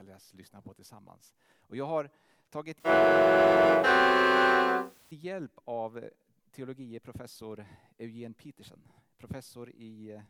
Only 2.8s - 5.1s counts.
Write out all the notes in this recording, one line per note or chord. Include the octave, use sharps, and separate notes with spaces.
F#2 A#2 C#3 E3 F#3 A3
F#3 A3 B3 C4 F#4 G4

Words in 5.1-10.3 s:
hjälp av teologie professor Eugen Petersen, professor i,